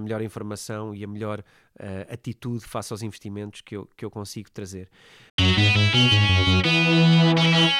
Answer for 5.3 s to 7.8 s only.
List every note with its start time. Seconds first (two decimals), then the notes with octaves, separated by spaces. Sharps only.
5.39 F#2 F#3
5.57 G#2 B3
5.75 G#2 E4
5.93 B2 C#4
6.12 G#2
6.29 F#2
6.47 F#2
6.64 E3 B3
7.37 C#4
7.45 E4
7.52 C#4